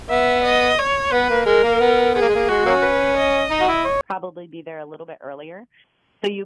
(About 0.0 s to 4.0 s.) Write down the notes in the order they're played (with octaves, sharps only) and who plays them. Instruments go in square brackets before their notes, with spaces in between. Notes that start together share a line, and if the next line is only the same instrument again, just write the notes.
[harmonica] B3 [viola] E5
[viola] D#5
C#5
[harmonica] B3 [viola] B4
[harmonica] A#3
[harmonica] G#3 [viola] A#4
[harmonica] A#3
B3
[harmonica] B3 [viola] G#4
[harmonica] A#3
G#3
A#3
[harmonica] G#3 [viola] F#4
[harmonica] F#3 A#3 C#4
[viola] B4
D#5
[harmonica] D#4
F#4
E4
C#5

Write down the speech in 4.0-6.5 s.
probably be there a little bit earlier. So you